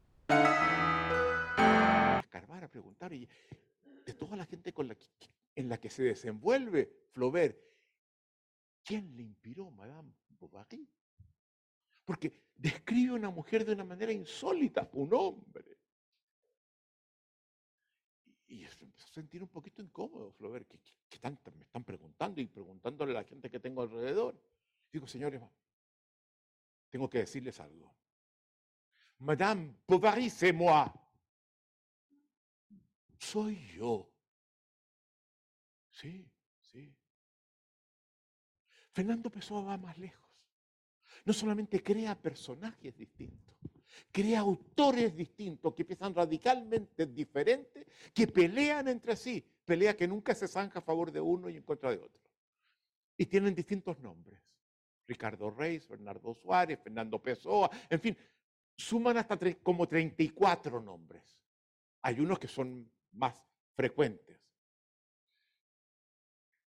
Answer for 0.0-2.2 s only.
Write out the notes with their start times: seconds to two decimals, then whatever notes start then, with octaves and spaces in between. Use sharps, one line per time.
0.29 D3 D#4 D#5 F5 F#5 C#7
0.45 D#6 E6 G#6 B6
0.62 E2
1.10 B4 F#6
1.57 C2 F2 C3 A3 G5 C#7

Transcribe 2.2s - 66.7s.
escarbar, a preguntar, y de toda la gente la en la que se desenvuelve Flaubert, ¿quién le inspiró Madame Bovary? Porque describe una mujer de una manera insólita, un hombre. Y, se empezó a sentir un poquito incómodo, Flaubert, que, me están preguntando y preguntándole a la gente que tengo alrededor. Digo, señores, tengo que decirles algo. Madame Bovary, c'est moi. Soy yo. Sí, sí. Fernando Pessoa va más lejos. No solamente crea personajes distintos, crea autores distintos que piensan radicalmente diferentes, que pelean entre sí, pelea que nunca se zanja a favor de uno y en contra de otro. Y tienen distintos nombres. Ricardo Reis, Bernardo Suárez, Fernando Pessoa, en fin, suman hasta como 34 nombres. Hay unos que son más frecuentes.